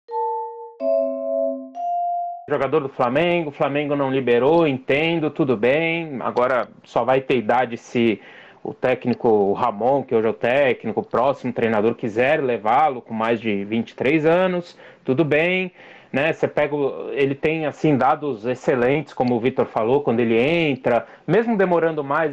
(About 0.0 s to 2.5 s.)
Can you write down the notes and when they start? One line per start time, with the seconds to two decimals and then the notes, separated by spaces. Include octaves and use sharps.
0.08 A#4 A5
0.80 C4 C#5 E5
1.75 F5 F#5